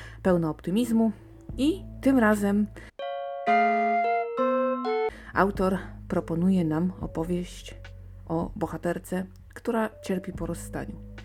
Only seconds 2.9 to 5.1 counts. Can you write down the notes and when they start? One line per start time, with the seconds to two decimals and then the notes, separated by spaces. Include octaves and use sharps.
2.99 C#5 F5
3.47 A3 G#4 F5 B6
4.04 A#4
4.37 B3 C5 C6 E6
4.85 A4 F#5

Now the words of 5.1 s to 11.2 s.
autor proponuje nam opowieść o bohaterce, która cierpi po rozstaniu.